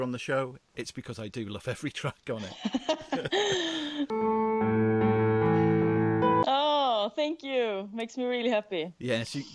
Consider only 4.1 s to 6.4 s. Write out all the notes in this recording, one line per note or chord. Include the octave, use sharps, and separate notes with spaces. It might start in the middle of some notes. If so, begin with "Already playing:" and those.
Already playing: A3 A4
A3
A2
A2
E3
A2
A2 B4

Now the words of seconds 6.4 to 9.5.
oh, thank you. Makes me really happy. Yes, you,